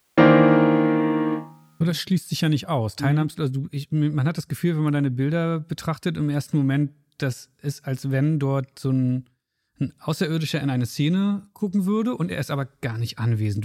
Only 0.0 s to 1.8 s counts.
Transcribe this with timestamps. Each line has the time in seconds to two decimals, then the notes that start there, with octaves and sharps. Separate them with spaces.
0.17 D#3 E3 A#3 D4 C5